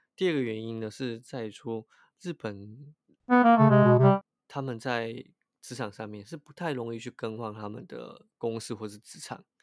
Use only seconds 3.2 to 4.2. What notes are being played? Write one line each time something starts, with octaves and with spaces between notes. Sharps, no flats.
B3
A#3
C#3 A3
C3 G#3
B2
C3 G3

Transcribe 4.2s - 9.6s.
他们在职场上面是不太容易去更换他们的公司或是职场，